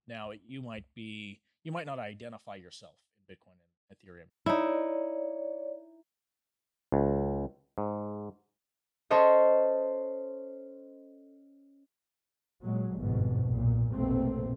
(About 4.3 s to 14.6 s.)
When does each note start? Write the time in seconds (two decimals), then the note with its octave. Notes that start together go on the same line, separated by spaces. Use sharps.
4.46 D#4 E4 C#5 D5
6.92 C#2
7.78 G#2
9.10 C#4 A4 C5 C#5 D#5
12.64 A#2 F#3 G#3
12.97 G1 F2 G#2 B2
13.48 B1 A#2
13.95 F1 A#1 B2 A3 A#3 C4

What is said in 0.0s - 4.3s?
now, you might be, you might not identify yourself in Bitcoin and Ethereum.